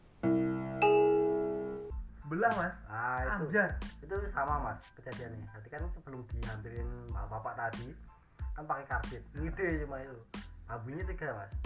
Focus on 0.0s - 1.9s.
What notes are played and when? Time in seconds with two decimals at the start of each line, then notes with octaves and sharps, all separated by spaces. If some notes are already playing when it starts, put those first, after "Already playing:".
0.23 C2
0.82 G#4 G#5 E7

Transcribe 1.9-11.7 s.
belah mas. Ah itu. Amjar. itu sama mas kejadiannya. Tadi kan sebelum dihampirin bapak-bapak tadi kan pakai karbit ngide cuma itu. Bambunya tiga mas.